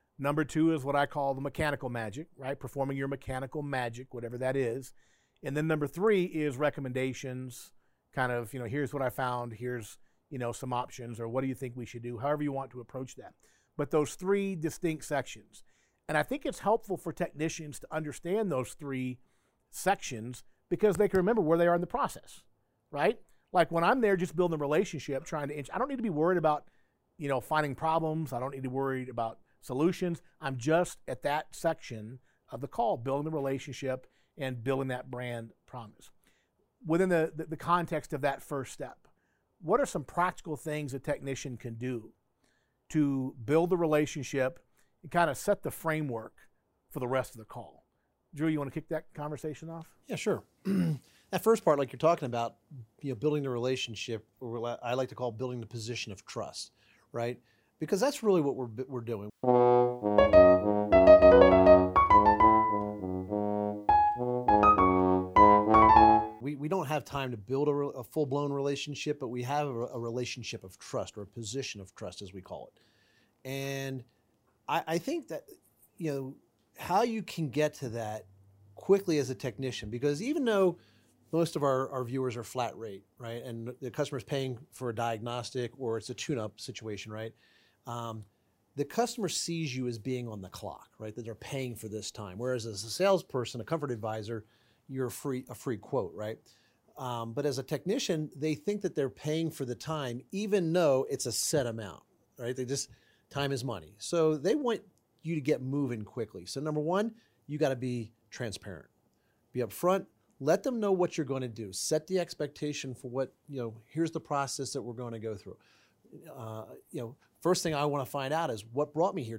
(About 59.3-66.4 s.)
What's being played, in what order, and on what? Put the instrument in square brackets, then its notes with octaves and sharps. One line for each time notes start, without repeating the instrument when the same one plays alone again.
[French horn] B2
G#2
[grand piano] C#5
[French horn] F#2 [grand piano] D#5
[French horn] G#2
[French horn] F#2 [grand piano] E5
[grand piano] D#5
[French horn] F#2 [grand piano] D#5
[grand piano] B4
C#5
E5
D#5
C#6
[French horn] G#2 [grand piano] B5
[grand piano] A5
[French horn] A2 [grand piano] B5
[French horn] G#2
F#2
G#2
[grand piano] G#5
[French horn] B2
[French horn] G#2 [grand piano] G#5
[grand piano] D#6
[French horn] F#2 [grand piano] C#6
[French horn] G#2 [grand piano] B5
[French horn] A2
[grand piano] C#6
B5
A5
[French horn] A2 [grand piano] G#5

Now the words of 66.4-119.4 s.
We, we don't have time to build a, a full blown relationship, but we have a, a, relationship of trust or a position of trust, as we call it. And I, I think that, you know, how you can get to that quickly as a technician, because even though most of our, our viewers are flat rate, right? And the customer's paying for a diagnostic or it's a tune up situation, right? Um, the customer sees you as being on the clock, right? That they're paying for this time. Whereas as a salesperson, a comfort advisor, you're a free a free quote, right? Um, but as a technician, they think that they're paying for the time, even though it's a set amount, right? They just time is money, so they want you to get moving quickly. So number one, you got to be transparent, be upfront, let them know what you're going to do. Set the expectation for what you know here's the process that we're going to go through. Uh, you know first thing i want to find out is what brought me here